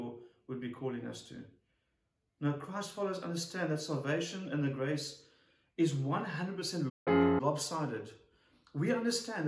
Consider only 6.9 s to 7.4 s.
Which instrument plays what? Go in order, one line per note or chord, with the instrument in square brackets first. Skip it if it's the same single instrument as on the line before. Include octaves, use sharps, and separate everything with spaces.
[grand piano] F#2 F3 G#4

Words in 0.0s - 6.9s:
or would be calling us to. Now, Christ followers understand that salvation and the grace is 100%